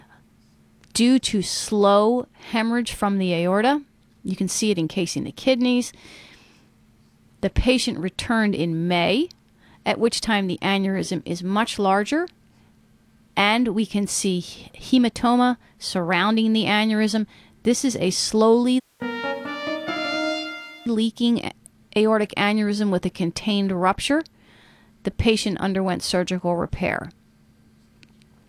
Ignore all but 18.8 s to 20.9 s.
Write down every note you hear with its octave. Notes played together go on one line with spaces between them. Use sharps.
B3 A#4
C#4
D4 D5
D#4
E4 F5
D#4
D4
D#4